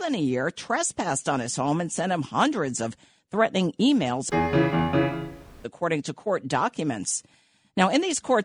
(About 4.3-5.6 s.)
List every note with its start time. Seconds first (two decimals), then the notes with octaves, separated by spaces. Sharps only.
4.32 E2 G#4
4.53 C#3 E3
4.73 E2
4.93 C#3 E3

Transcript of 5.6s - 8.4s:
according to court documents. Now, in these court